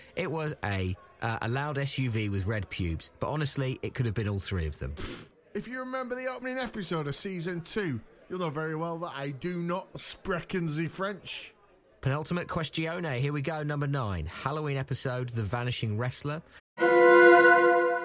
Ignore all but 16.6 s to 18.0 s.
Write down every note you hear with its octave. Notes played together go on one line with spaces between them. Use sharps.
F4 B4